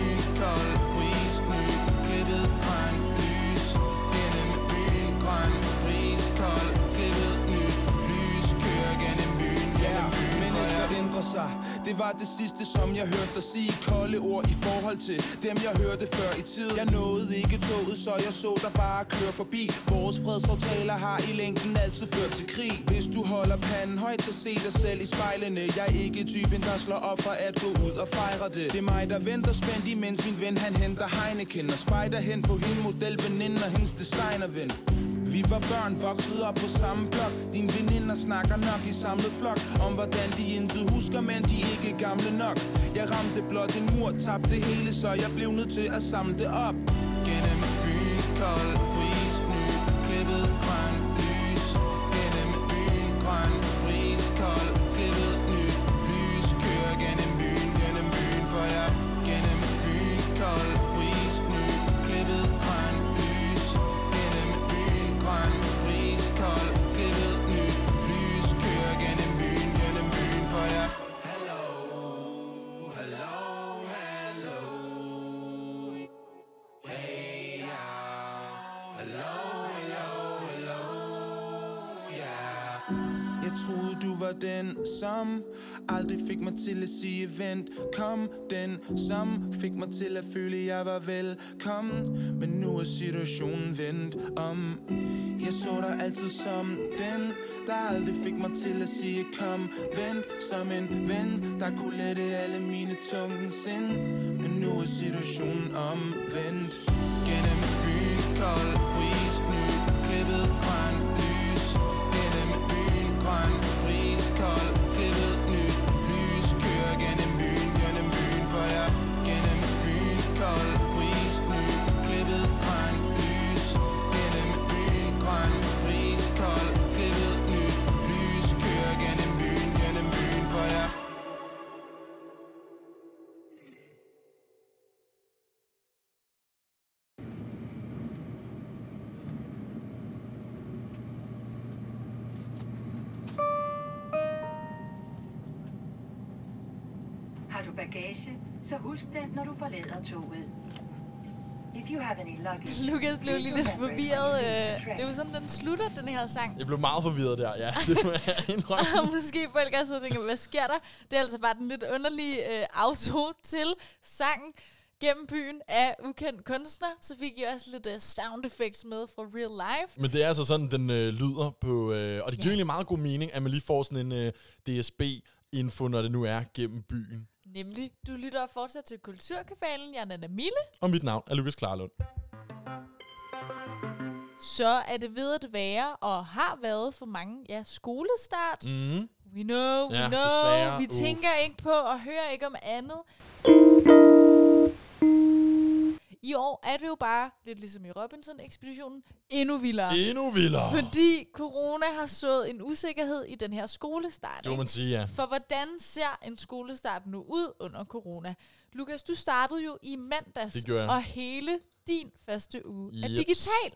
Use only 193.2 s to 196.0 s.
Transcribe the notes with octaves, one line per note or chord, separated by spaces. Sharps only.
D#4 E4 A#4 C5
D4 E4 A#4 D#5
D#4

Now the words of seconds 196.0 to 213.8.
I år er det jo bare, lidt ligesom i Robinson-ekspeditionen, endnu vildere. Endnu vildere. Fordi corona har sået en usikkerhed i den her skolestart. Det må man sige, ja. For hvordan ser en skolestart nu ud under corona? Lukas, du startede jo i mandags, Det gjorde jeg. og hele din første uge er digital.